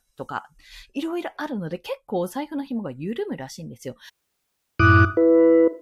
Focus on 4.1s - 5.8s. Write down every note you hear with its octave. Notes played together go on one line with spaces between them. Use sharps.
F#2 A2 E4 D6 D#6 F#6
E4 B4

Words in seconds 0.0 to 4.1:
とか、いろいろあるので、結構お財布の紐が緩むらしいんですよ。